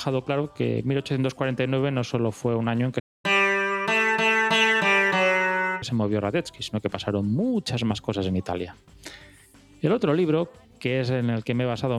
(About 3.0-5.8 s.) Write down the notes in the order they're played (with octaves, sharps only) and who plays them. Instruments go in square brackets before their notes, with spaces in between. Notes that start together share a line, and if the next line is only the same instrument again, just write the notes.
[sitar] G3
A3
A3
A3
G3
F#3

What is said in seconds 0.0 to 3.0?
dejado claro que 1849 no solo fue un año en que